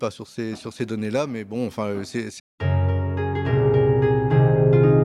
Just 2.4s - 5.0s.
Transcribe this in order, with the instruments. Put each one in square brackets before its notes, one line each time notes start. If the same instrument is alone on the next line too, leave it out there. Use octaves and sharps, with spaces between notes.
[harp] F#2 C#3 A#4
A#4
G#4
G#4
C2 A#2 A#4
A#4
G#4
C2 C3 D#3 G#4
F4
D#4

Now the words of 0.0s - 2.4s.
pas sur ces, sur ces données-là, mais bon, enfin, c'est